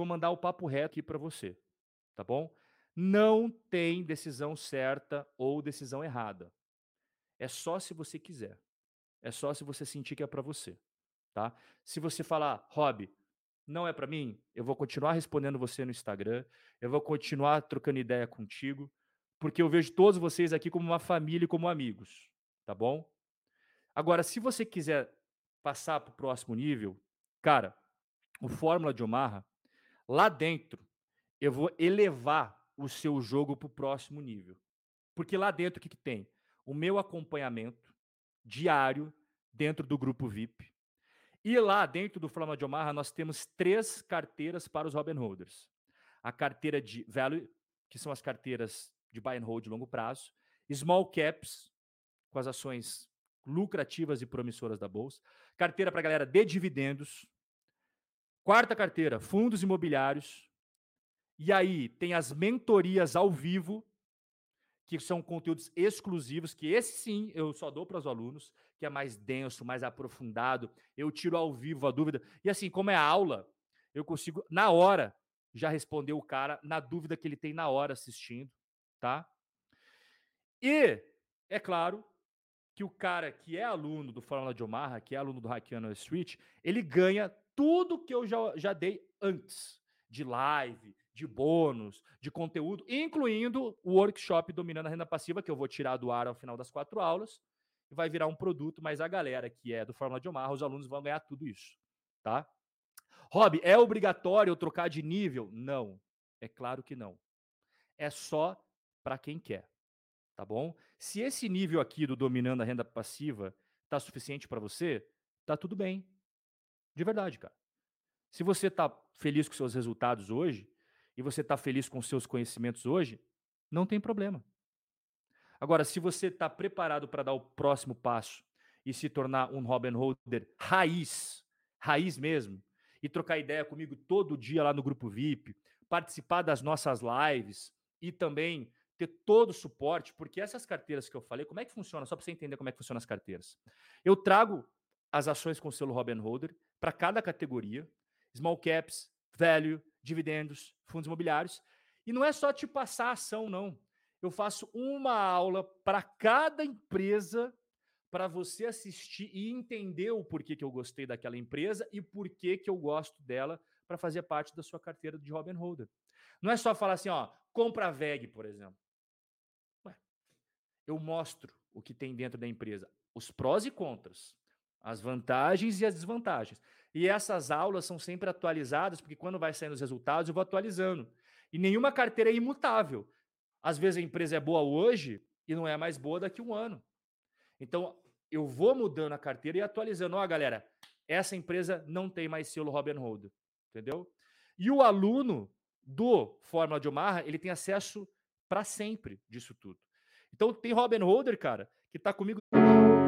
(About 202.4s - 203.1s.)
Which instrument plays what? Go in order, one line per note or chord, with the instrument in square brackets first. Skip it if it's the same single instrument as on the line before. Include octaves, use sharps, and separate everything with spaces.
[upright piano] F#2 C#3 F#3 [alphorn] A3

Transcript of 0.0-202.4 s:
mandar o papo reto aqui para você, tá bom? Não tem decisão certa ou decisão errada. É só se você quiser. É só se você sentir que é para você tá? Se você falar, Rob, não é para mim, eu vou continuar respondendo você no Instagram, eu vou continuar trocando ideia contigo, porque eu vejo todos vocês aqui como uma família e como amigos, tá bom? Agora, se você quiser passar para o próximo nível, cara, o Fórmula de Omaha, lá dentro, eu vou elevar o seu jogo para o próximo nível. Porque lá dentro o que, que tem? o meu acompanhamento diário dentro do grupo VIP. E lá dentro do Flama de Omaha, nós temos três carteiras para os Robin Holders. A carteira de Value, que são as carteiras de buy and hold de longo prazo, Small Caps, com as ações lucrativas e promissoras da bolsa, carteira para a galera de dividendos, quarta carteira, fundos imobiliários, e aí tem as mentorias ao vivo, que são conteúdos exclusivos, que esse sim eu só dou para os alunos, que é mais denso, mais aprofundado. Eu tiro ao vivo a dúvida. E assim, como é aula, eu consigo, na hora, já responder o cara na dúvida que ele tem na hora assistindo, tá? E, é claro, que o cara que é aluno do Fórmula de Omaha, que é aluno do Hackiano Street, ele ganha tudo que eu já, já dei antes de live, de bônus, de conteúdo, incluindo o workshop Dominando a Renda Passiva, que eu vou tirar do ar ao final das quatro aulas, e vai virar um produto, mas a galera que é do Fórmula de Omaha, os alunos vão ganhar tudo isso, tá? Rob, é obrigatório eu trocar de nível? Não, é claro que não. É só para quem quer, tá bom? Se esse nível aqui do Dominando a Renda Passiva tá suficiente para você, tá tudo bem. De verdade, cara. Se você tá feliz com seus resultados hoje, e você está feliz com seus conhecimentos hoje, não tem problema. Agora, se você está preparado para dar o próximo passo e se tornar um Robin Holder raiz, raiz mesmo, e trocar ideia comigo todo dia lá no grupo VIP, participar das nossas lives e também ter todo o suporte, porque essas carteiras que eu falei, como é que funciona? Só para você entender como é que funcionam as carteiras. Eu trago as ações com o selo Robin Holder para cada categoria, small caps, value, dividendos, fundos imobiliários. E não é só te passar a ação, não. Eu faço uma aula para cada empresa para você assistir e entender o porquê que eu gostei daquela empresa e porquê que eu gosto dela para fazer parte da sua carteira de Robin Holder. Não é só falar assim, ó, compra a VEG, por exemplo. Eu mostro o que tem dentro da empresa, os prós e contras as vantagens e as desvantagens. E essas aulas são sempre atualizadas, porque quando vai saindo os resultados, eu vou atualizando. E nenhuma carteira é imutável. Às vezes a empresa é boa hoje e não é mais boa daqui a um ano. Então, eu vou mudando a carteira e atualizando. Ó, galera, essa empresa não tem mais selo Robin Hood, entendeu? E o aluno do Fórmula de Omaha, ele tem acesso para sempre disso tudo. Então, tem Robin Holder, cara, que está comigo